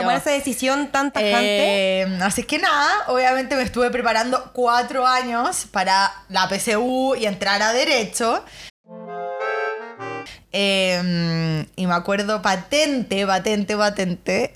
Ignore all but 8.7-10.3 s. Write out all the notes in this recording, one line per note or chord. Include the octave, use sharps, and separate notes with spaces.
F3 A3
G#4 C5 F5
A4 C#5 E5 G5
A#3
A#2 D#3 C#4 G4